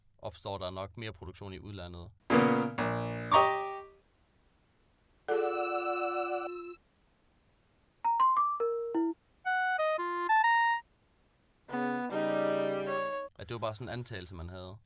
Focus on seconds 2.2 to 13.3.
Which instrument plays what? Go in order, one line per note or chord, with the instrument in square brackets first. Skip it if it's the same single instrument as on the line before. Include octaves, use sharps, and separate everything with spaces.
[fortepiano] A#2 C#3 A#3 B3
A#1
G4 D#5 A#5 C#6 D6
[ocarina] F4 [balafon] G#4 A4 [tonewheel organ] D5 F#5 [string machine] E6
[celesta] A#5
C6
D6
A#4
E4
[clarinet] F#5
D#5
F4
A5
A#5
[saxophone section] C#3 [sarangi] B3
[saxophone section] C#3 G3 [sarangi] D#4
[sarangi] C#5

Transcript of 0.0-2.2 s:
opstår der nok mere produktion i udlandet?